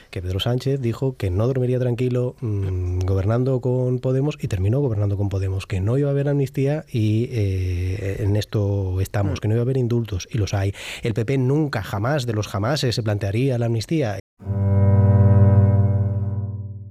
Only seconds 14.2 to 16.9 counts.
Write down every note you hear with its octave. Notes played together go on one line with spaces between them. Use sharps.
G2 A#2